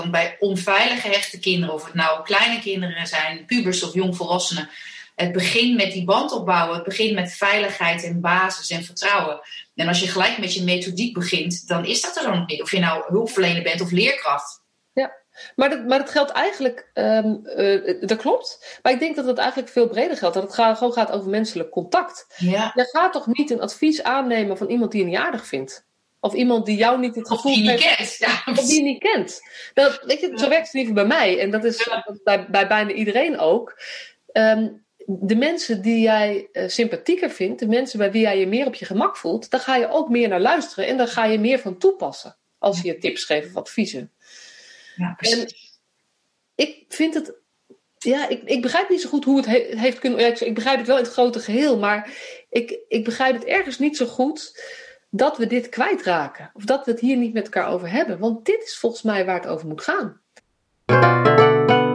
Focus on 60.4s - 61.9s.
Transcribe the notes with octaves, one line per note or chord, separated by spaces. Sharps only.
B2 C#4 C5
F4 F#4 D5
D3 E5
A4 D5 F#5
B3 F#5